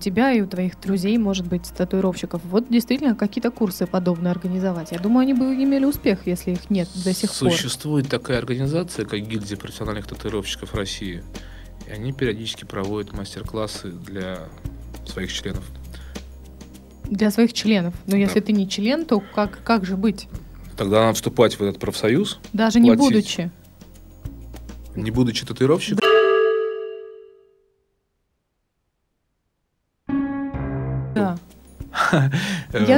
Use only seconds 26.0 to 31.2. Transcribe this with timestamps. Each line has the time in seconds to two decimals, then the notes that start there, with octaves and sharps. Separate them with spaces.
26.02 G4 A4 E5 D#6 G#6 F7
30.09 C#4
30.54 C2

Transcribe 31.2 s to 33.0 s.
Да. Эм, Я